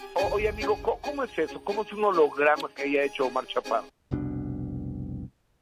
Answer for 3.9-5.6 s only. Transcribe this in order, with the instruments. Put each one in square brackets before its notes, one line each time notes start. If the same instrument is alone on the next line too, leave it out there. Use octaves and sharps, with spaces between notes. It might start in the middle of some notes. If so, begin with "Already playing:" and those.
[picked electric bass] F1 C2 B2 D4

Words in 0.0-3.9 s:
oye, amigo, ¿cómo, es eso? ¿Cómo es un holograma que haya hecho Omar Chaparro?